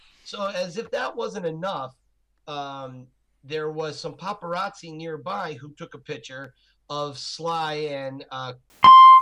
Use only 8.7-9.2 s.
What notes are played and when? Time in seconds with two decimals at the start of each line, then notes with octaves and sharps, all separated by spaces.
8.84 C6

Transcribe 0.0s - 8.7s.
so as if that wasn't enough um, there was some paparazzi nearby who took a picture of sly and uh,